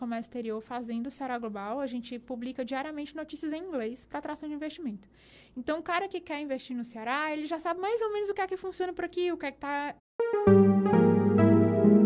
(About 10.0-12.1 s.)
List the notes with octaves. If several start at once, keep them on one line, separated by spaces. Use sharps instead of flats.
A#4
G#4
G#2 G3 G4
G#4
F3 G#3 A#3 A#4
G#2 E4 E5
F3 G#3